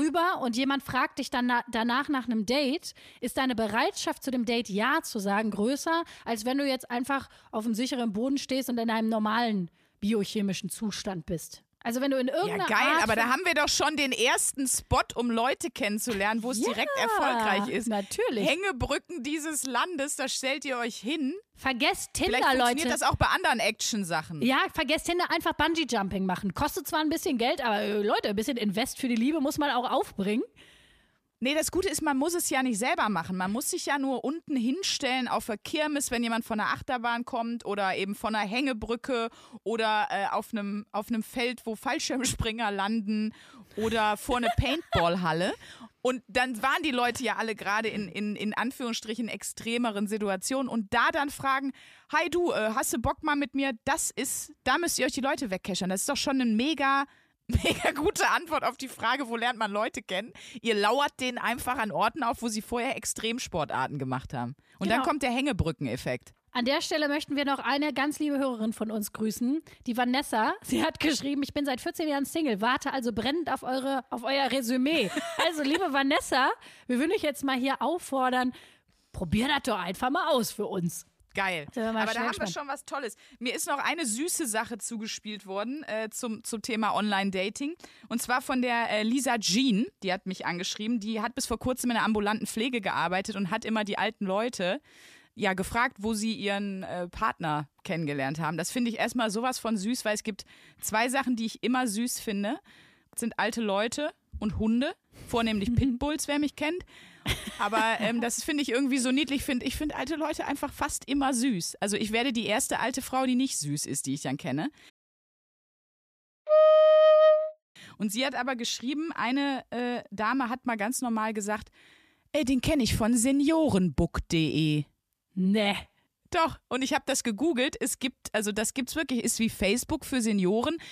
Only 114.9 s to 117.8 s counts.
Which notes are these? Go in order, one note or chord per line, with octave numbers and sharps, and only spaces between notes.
D#5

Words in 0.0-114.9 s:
rüber und jemand fragt dich dann na danach nach einem Date, ist deine Bereitschaft zu dem Date Ja zu sagen größer, als wenn du jetzt einfach auf einem sicheren Boden stehst und in einem normalen biochemischen Zustand bist? Also wenn du in irgendeiner Ja, geil, Art aber da haben wir doch schon den ersten Spot, um Leute kennenzulernen, wo es ja, direkt erfolgreich ist. Natürlich. Hängebrücken dieses Landes, da stellt ihr euch hin. Vergesst Tinder, Vielleicht funktioniert Leute. das auch bei anderen Action-Sachen. Ja, vergesst Tinder, einfach Bungee-Jumping machen. Kostet zwar ein bisschen Geld, aber äh, Leute, ein bisschen Invest für die Liebe muss man auch aufbringen. Nee, das Gute ist, man muss es ja nicht selber machen. Man muss sich ja nur unten hinstellen auf der Kirmes, wenn jemand von der Achterbahn kommt oder eben von einer Hängebrücke oder äh, auf einem auf einem Feld, wo Fallschirmspringer landen oder vor eine Paintballhalle. Und dann waren die Leute ja alle gerade in, in, in Anführungsstrichen extremeren Situationen und da dann fragen, hi du, äh, hast du Bock mal mit mir? Das ist, da müsst ihr euch die Leute wegkeschern. Das ist doch schon ein mega Mega gute Antwort auf die Frage, wo lernt man Leute kennen? Ihr lauert denen einfach an Orten auf, wo sie vorher Extremsportarten gemacht haben. Und genau. dann kommt der Hängebrückeneffekt. An der Stelle möchten wir noch eine ganz liebe Hörerin von uns grüßen, die Vanessa. Sie hat geschrieben, ich bin seit 14 Jahren Single, warte also brennend auf eure, auf euer Resümee. Also, liebe Vanessa, wir würden euch jetzt mal hier auffordern, probier das doch einfach mal aus für uns. Geil. Aber da haben wir schon was Tolles. Mir ist noch eine süße Sache zugespielt worden äh, zum, zum Thema Online-Dating. Und zwar von der äh, Lisa Jean, die hat mich angeschrieben. Die hat bis vor kurzem in der ambulanten Pflege gearbeitet und hat immer die alten Leute ja gefragt, wo sie ihren äh, Partner kennengelernt haben. Das finde ich erstmal sowas von süß, weil es gibt zwei Sachen, die ich immer süß finde. Das sind alte Leute und Hunde, vornehmlich Pitbulls, wer mich kennt. Aber ähm, das finde ich irgendwie so niedlich. Find, ich finde alte Leute einfach fast immer süß. Also ich werde die erste alte Frau, die nicht süß ist, die ich dann kenne.